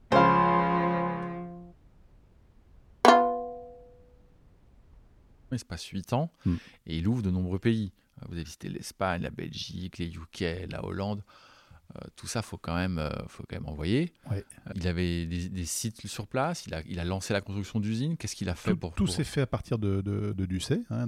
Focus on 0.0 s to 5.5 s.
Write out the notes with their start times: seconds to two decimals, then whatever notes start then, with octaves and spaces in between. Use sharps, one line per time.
0.12 C#2 F3 C5 F5 G#5 B5
3.05 B3 F4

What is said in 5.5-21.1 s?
il se passe 8 ans mm. et il ouvre de nombreux pays. Vous avez visité l'Espagne, la Belgique, les UK, la Hollande. Euh, tout ça, faut quand même, euh, faut quand même envoyer. Euh, il avait des, sites sur place. Il a, il a lancé la construction d'usines. Qu'est-ce qu'il a fait tout, pour Tout s'est fait à partir de, de, Ducé, hein,